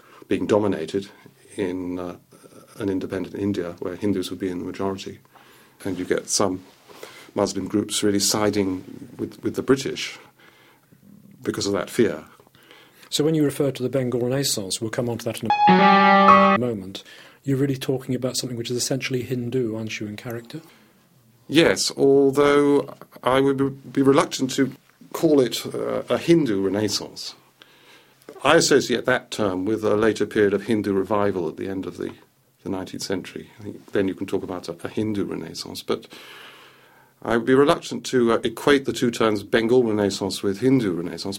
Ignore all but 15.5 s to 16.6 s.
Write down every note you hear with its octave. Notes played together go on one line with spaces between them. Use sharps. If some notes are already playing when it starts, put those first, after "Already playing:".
Already playing: G#5
F#3
G3
C#6 D#6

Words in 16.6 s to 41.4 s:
moment, you're really talking about something which is essentially Hindu, aren't you, in character? Yes, although I would be reluctant to call it uh, a Hindu Renaissance. I associate that term with a later period of Hindu revival at the end of the, the 19th century. I think then you can talk about a, a Hindu Renaissance. But I would be reluctant to uh, equate the two terms Bengal Renaissance with Hindu Renaissance